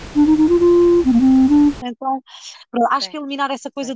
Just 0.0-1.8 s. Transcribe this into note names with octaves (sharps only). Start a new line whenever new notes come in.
D4
D#4
D#4
F4
F4
C4
A#3
C4
D4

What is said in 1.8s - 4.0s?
Então, acho Sim. que eliminar essa coisa Sim.